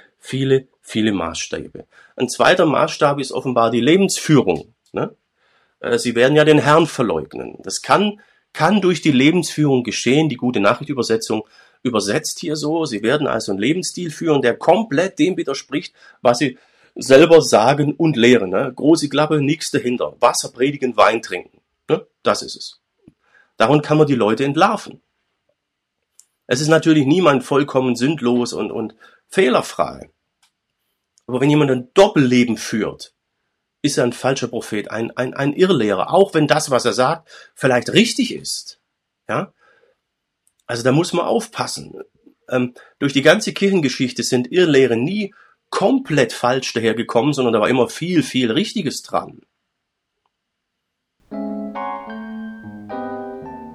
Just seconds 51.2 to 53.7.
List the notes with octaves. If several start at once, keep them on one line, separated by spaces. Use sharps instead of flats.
G#3 C4 C#4 E5
C#5 F#5 G#5 A#5 C6 C#6
A3 G6
G#2
B3 C4 G4 B4 D#5 G5
D#2 A5